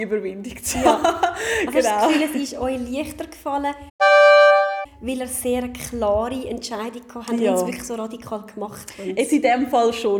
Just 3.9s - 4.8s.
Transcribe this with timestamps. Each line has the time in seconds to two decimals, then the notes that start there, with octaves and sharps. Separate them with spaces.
4.01 D5 G5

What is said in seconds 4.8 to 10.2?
weil ihr sehr klare Entscheidungen habt, ja. es wirklich so radikal gemacht habt. Es in dem Fall schon.